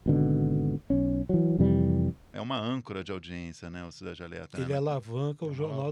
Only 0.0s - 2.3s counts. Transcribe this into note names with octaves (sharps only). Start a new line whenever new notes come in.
G#1 B2 D3
B1 C#4
E3 F#3
F2 C3 E3 G3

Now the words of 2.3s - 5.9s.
é uma âncora de audiência, né? O Cidade Alerta. Ele né? alavanca o Jornal